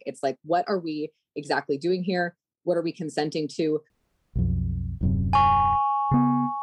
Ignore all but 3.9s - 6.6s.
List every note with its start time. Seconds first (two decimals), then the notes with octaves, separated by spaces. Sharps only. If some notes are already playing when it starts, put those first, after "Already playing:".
4.36 B1 F2
5.01 D#1 F#2 C3
5.33 G#5 C#6
6.11 C#3 B3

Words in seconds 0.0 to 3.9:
It's like, what are we exactly doing here? What are we consenting to?